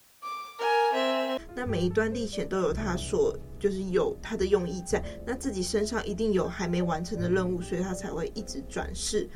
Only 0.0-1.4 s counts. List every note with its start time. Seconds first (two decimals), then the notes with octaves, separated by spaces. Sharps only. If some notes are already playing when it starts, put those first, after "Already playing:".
0.23 D6
0.59 A#4 G#5
0.93 C4 E5